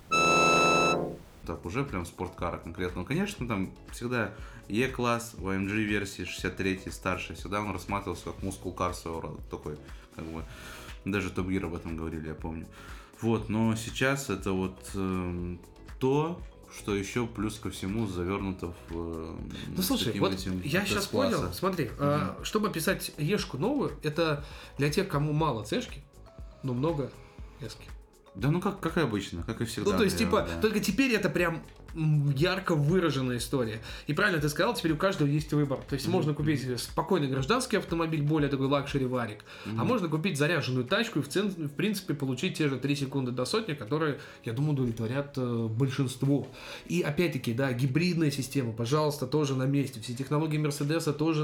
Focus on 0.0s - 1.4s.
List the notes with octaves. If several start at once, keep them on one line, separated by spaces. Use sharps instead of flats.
E2 D3 F3 E6